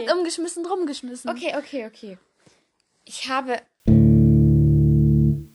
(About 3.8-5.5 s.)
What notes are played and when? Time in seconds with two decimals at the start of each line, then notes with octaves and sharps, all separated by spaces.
3.88 D2 A2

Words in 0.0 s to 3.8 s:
gesagt umgeschmissen, rumgeschmissen. Okay, okay, okay. Ich habe